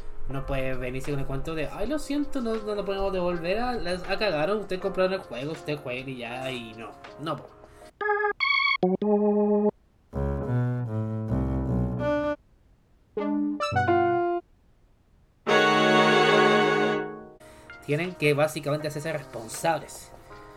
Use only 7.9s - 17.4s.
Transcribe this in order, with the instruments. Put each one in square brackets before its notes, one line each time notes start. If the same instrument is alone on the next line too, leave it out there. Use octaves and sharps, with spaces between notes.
[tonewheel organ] G#4
C#6
F#3
G#3
[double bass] C#2
B2
A2
C2
B1
D4
[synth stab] G#3 D4
D5 E6
G2 B2 F#5
[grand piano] F4
[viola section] D#3 A3 F#4 G#4 C#5 F#5